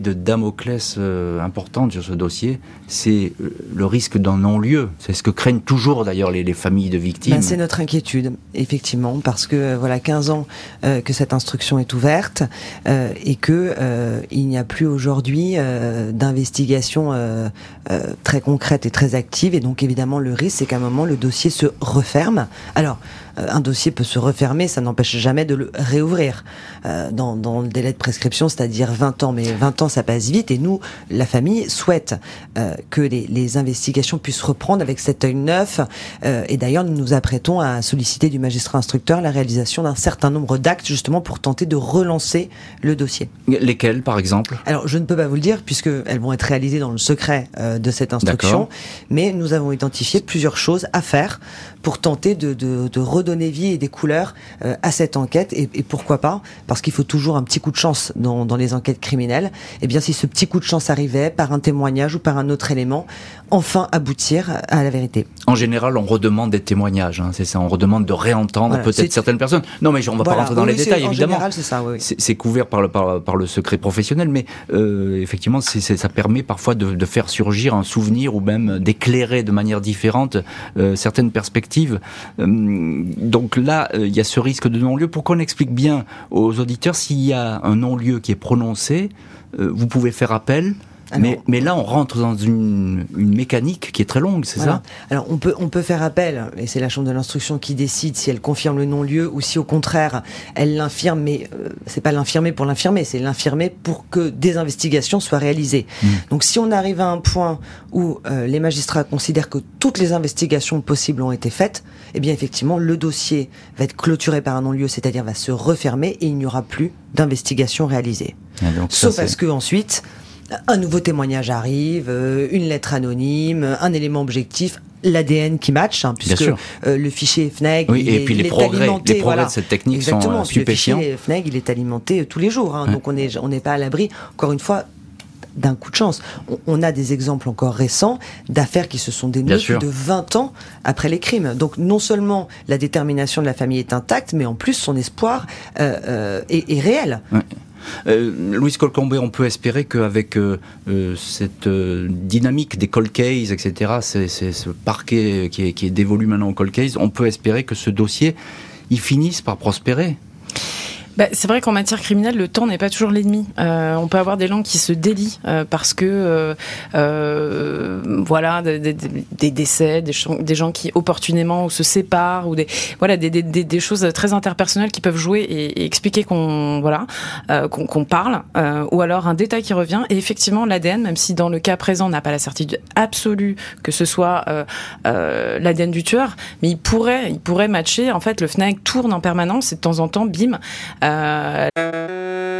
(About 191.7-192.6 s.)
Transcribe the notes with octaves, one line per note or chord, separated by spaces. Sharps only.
E3
E3
F#3